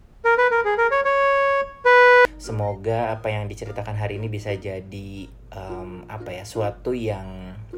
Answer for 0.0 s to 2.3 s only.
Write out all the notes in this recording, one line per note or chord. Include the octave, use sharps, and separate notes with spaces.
A#4
B4
A#4
G#4
A#4
C#5
C#5
B4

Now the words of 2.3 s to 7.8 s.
semoga apa yang diceritakan hari ini bisa jadi um, apa ya, suatu yang